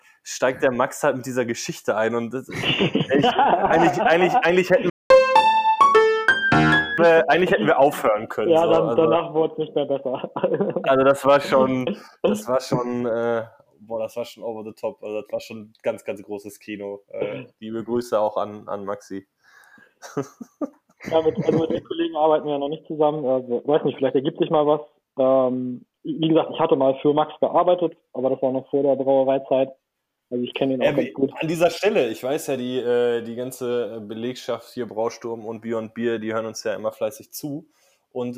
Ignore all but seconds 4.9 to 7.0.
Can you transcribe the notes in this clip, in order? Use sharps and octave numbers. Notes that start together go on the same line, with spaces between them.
C5
A5
C#6
A4
G6
D#2
G#6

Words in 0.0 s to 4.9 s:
steigt der Max halt mit dieser Geschichte ein und das, eigentlich, eigentlich, eigentlich, eigentlich, hätten